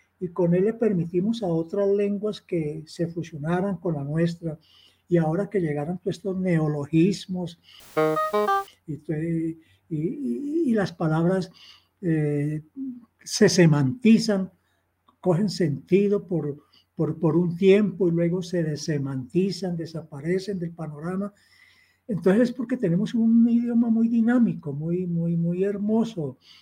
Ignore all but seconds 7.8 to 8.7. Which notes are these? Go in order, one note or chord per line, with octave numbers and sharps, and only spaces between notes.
D#3
D#5
G#3
G4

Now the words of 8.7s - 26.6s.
y, y, las palabras eh, se semantizan, cogen sentido por, por, por, un tiempo y luego se desemantizan, desaparecen del panorama. Entonces es porque tenemos un idioma muy dinámico, muy, muy, muy hermoso,